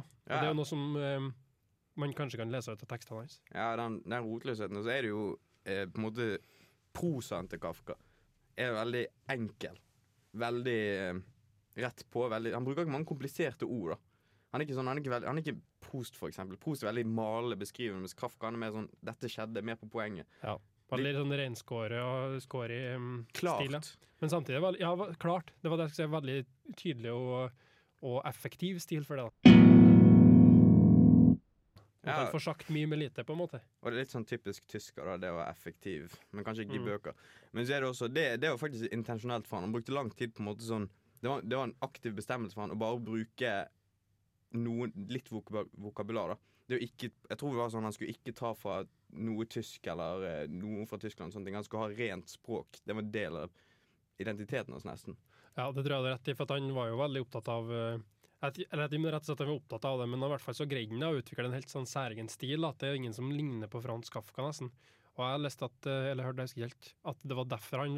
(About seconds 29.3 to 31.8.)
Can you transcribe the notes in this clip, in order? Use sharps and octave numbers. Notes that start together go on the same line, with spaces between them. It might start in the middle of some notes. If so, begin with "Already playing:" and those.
E1 A2 F#3 B3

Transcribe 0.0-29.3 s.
Og Ja. Det er jo noe som eh, man kanskje kan lese ut av tekstene hans. Ja, den, den rotløsheten. Og så er det jo eh, på en måte Prosaen til Kafka er veldig enkel. Veldig eh, rett på. Veldig, han bruker ikke mange kompliserte ord. da Han er ikke, sånn, han er ikke, veldig, han er ikke Prost, for eksempel. Prost er veldig malende beskrivende, mens Kafka han er mer sånn 'dette skjedde', mer på poenget. Ja. Veldig sånn reinskåret og skåret um, Klart. stil. Men samtidig vel- ja, klart. Det var det jeg skulle si, veldig tydelig og, og effektiv stil for det.